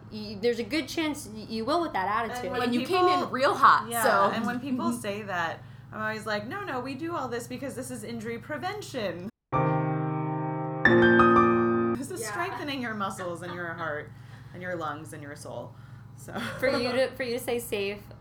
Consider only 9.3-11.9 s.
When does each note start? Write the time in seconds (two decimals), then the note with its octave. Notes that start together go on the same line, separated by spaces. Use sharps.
9.52 C3 D#3 D6
10.85 A#2 F3 A6
11.02 G6
11.19 D#6
11.36 D6